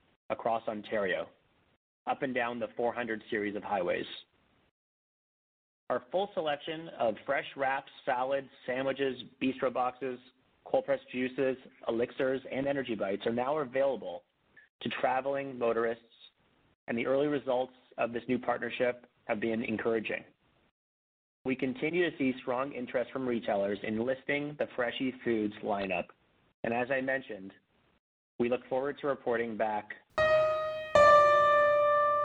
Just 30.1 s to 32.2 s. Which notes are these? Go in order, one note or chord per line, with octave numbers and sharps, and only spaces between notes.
D#5
D5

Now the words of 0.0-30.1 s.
across Ontario, up and down the 400 series of highways. Our full selection of fresh wraps, salads, sandwiches, bistro boxes, cold pressed juices, elixirs, and energy bites are now available to traveling motorists, and the early results of this new partnership have been encouraging. We continue to see strong interest from retailers in listing the Freshii Foods lineup, and as I mentioned, we look forward to reporting back